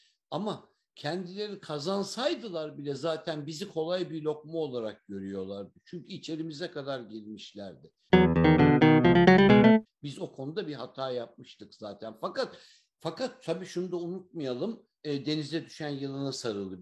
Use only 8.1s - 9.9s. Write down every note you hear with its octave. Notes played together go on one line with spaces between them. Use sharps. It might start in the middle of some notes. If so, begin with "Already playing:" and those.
E2 F#3
E2
D#3
B2 D3
B2 D#3
C#2 F3
F3
C#2 F#3
G3
B2 G#3
A3